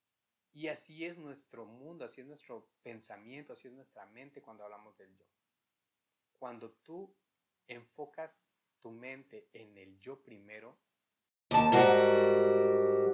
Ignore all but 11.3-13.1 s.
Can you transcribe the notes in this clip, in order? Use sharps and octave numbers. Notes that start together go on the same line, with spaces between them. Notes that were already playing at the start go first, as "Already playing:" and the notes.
D#2 A5
G#2 G3 F#4 A#4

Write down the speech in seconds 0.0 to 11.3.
Y así es nuestro mundo, así es nuestro pensamiento, así es nuestra mente cuando hablamos del yo. Cuando tú enfocas tu mente en el yo primero,